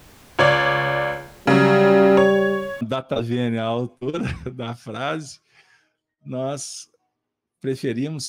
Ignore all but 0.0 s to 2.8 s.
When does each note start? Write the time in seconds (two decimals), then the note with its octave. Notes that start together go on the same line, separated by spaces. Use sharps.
0.39 C#2 C#5 D5
1.47 C#3 F#3 G3
2.17 C#5